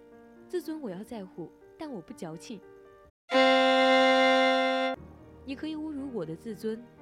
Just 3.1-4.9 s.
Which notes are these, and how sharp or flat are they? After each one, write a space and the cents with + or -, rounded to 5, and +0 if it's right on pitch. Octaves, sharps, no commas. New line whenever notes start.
C4 +0 F5 -5